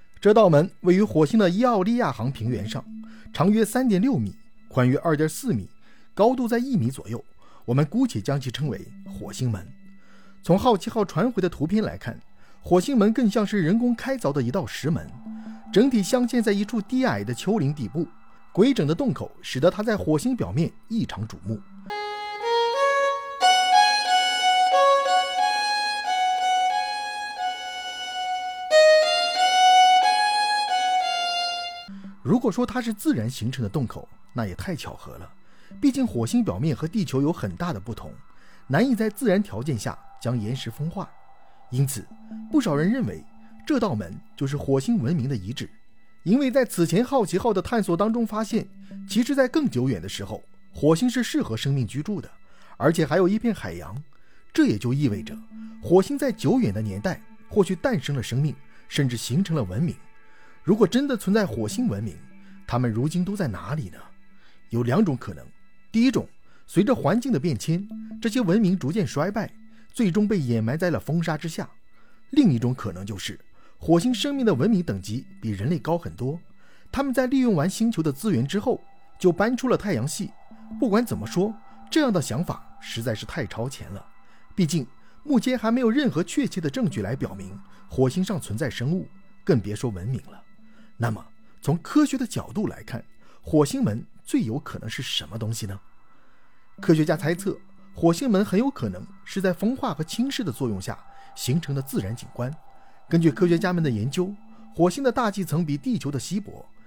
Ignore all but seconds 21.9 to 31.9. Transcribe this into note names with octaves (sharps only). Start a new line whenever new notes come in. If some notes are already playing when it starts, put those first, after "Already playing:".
Already playing: G#4
A#4
C#5
F#5
G#5
F#5
C#5
F#5
G#5
F#5
F#5
G#5
F#5
D#5
F5
F#5
G#5
F#5
F5